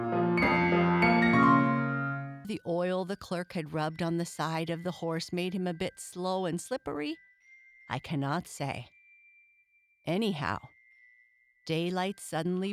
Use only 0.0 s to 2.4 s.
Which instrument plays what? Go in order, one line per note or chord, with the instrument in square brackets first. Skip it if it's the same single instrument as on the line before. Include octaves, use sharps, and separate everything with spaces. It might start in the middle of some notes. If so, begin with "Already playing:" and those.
Already playing: [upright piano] A#2
F3
C#7
F2 C7
F3
A#3 C#7
A#6
C#3 C#6
C6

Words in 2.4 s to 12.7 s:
the oil the clerk had rubbed on the side of the horse made him a bit slow and slippery, I cannot say. Anyhow, daylight suddenly